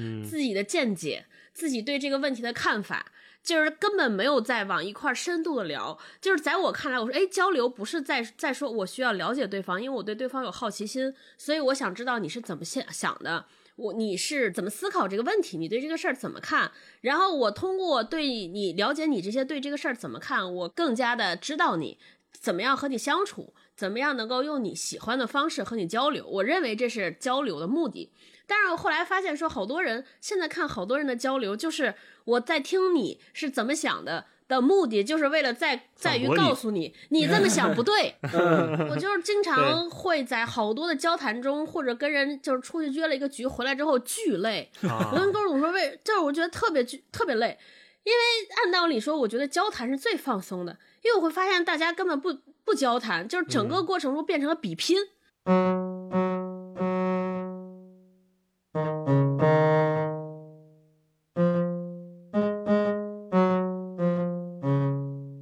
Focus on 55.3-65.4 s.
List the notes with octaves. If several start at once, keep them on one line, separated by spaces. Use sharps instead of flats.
F#3
F#3
F#3
D#3
C#3
D#3
F3
G#3
G#3
F#3
F3
C#3